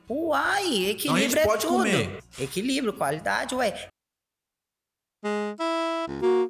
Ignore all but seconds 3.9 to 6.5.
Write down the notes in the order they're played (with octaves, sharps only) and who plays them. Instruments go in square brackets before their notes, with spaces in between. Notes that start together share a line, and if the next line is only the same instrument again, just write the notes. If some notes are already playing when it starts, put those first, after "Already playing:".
[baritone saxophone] G#3
E4
C#2
[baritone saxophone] A#3 [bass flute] F#4